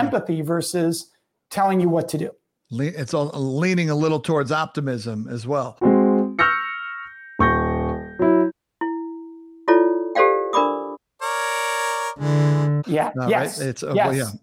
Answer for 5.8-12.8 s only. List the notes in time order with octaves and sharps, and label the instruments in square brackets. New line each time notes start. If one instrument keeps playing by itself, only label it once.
[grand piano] G#3 C4 F#4
C#6 E6 F6 G6 A#6 C#7
D#1 C#6 G6 A#6
F#3 E4
[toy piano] E4
E4 F4 A4 C#5 D5
G4 A4 C5 D5 F5 G5
D4 A#4 D5 B5 D6 D#6
[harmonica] A#4 C#5 D5
[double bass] D3 [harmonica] E3 G#3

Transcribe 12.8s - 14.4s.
Yeah. Uh, yes. Right? It's uh, yes.